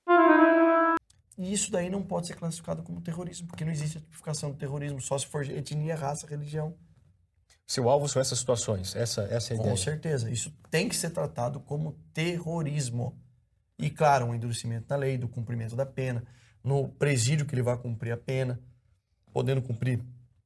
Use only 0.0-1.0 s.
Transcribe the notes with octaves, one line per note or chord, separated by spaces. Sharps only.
F4
E4
D#4
E4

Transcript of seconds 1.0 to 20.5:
E isso daí não pode ser classificado como terrorismo, porque não existe a tipificação de terrorismo, só se for etnia, raça, religião. Seu alvo são essas situações, essa, essa é a Com ideia. Com certeza. Isso tem que ser tratado como terrorismo. E, claro, um endurecimento na lei, do cumprimento da pena, no presídio que ele vai cumprir a pena, podendo cumprir